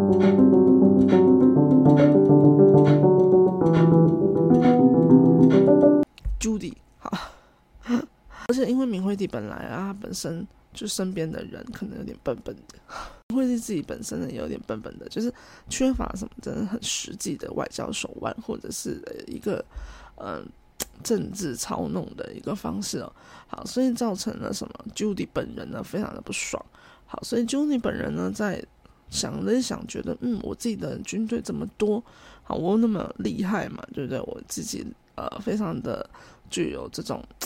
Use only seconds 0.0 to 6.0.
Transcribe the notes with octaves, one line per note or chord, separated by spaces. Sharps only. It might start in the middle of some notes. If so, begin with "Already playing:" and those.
Already playing: G2
F#3
G2
C4
F#3
C4
G2
C4
F#3
C4
C4
D3
C4
D3
D4
G3
D3
D3
G3
D3
D3
F#3
F#3
F#3
F#3
E3
E3
E3
E3
G3
E3
B3
B3
C3
E3
C3
E3
C3
G3
D4
D4